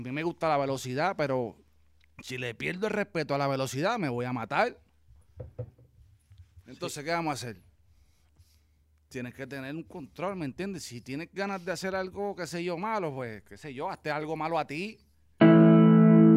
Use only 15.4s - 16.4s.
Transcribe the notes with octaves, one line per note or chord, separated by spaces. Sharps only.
E3 A3 E4